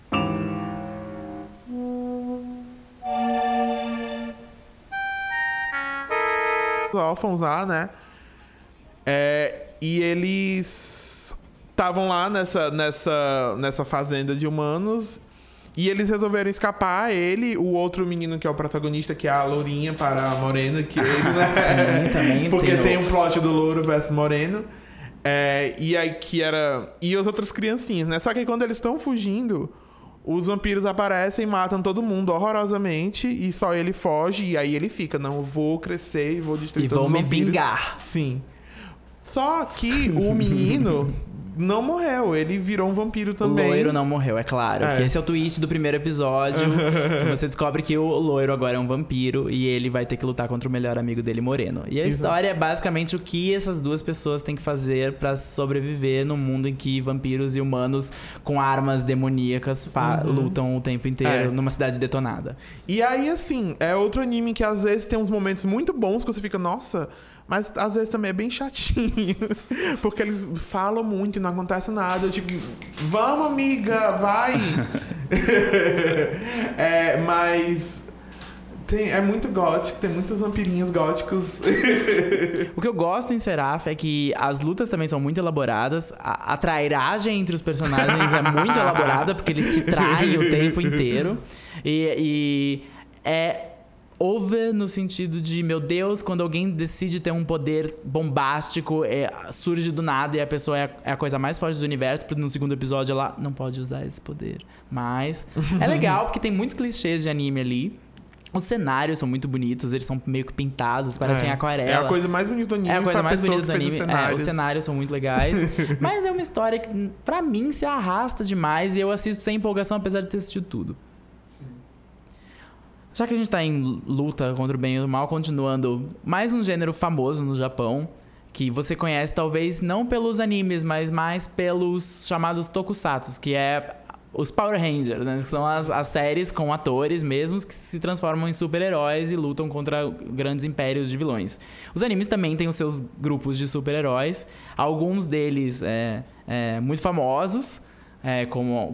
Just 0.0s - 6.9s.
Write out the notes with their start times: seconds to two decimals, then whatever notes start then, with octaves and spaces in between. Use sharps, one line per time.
0.12 D#2 G#2 E3 D6 E7 F7
1.67 B3
3.03 A#3 D5 F#5 A5
4.92 G5
5.31 A#5
5.72 C#4
6.10 E4 A4 A#4 D#5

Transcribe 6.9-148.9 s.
órfãos lá, né? É, e eles estavam lá nessa, nessa, nessa fazenda de humanos. E eles resolveram escapar, ele, o outro menino que é o protagonista, que é a Lourinha para a Morena, que ele, né? Sim, também Porque tem o- tem um plot do louro versus moreno. É, e aí que era. E as outras criancinhas, né? Só que quando eles estão fugindo, os vampiros aparecem e matam todo mundo horrorosamente. E só ele foge. E aí ele fica, não, eu vou crescer e vou destruir E todos os me vampiros. vingar. Sim. Só que o menino não morreu, ele virou um vampiro também. O loiro não morreu, é claro. É. Esse é o twist do primeiro episódio. que você descobre que o loiro agora é um vampiro e ele vai ter que lutar contra o melhor amigo dele, Moreno. E a Exato. história é basicamente o que essas duas pessoas têm que fazer pra sobreviver num mundo em que vampiros e humanos com armas demoníacas fa- lutam o tempo inteiro É. numa cidade detonada. E aí, assim, é outro anime que às vezes tem uns momentos muito bons que você fica, nossa, mas às vezes também é bem chatinho. Porque eles falam muito e não acontece nada. Eu, tipo, vamos, amiga, vai! é, mas. Tem, é muito gótico, tem muitos vampirinhos góticos. O que eu gosto em Seraph é que as lutas também são muito elaboradas. A, a trairagem entre os personagens é muito elaborada, porque eles se traem o tempo inteiro. E, e é over no sentido de, meu Deus, quando alguém decide ter um poder bombástico, é, surge do nada e a pessoa é a, é a coisa mais forte do universo, porque no segundo episódio ela não pode usar esse poder. Mas é legal, porque tem muitos clichês de anime ali. Os cenários são muito bonitos, eles são meio que pintados, parecem é, aquarela. É a coisa mais bonita do anime. É a coisa mais bonita do anime. os É, cenários. os cenários são muito legais. mas é uma história que, pra mim, se arrasta demais e eu assisto sem empolgação, apesar de ter assistido tudo. Já que a gente tá em luta contra o bem e o mal, continuando, mais um gênero famoso no Japão, que você conhece talvez não pelos animes, mas mais pelos chamados tokusatsu, que é os Power Rangers, né? Que são as, as séries com atores mesmos que se transformam em super-heróis e lutam contra grandes impérios de vilões. Os animes também têm os seus grupos de super-heróis, alguns deles é, é, muito famosos, é, como,